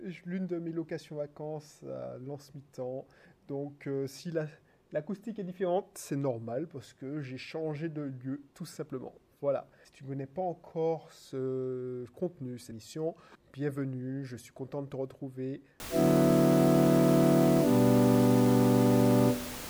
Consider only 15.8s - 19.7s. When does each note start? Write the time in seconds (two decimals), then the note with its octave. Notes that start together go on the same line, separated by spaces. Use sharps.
15.92 D3 F#3 B3 E4
17.61 B2 G3 B3 D4